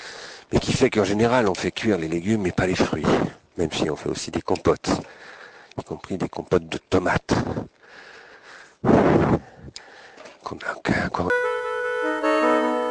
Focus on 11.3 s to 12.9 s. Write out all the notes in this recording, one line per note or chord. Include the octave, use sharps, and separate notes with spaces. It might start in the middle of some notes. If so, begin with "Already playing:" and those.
Already playing: B4
A4
A4
A4
D#4
D#4 A4 C#5
B3 A4
B3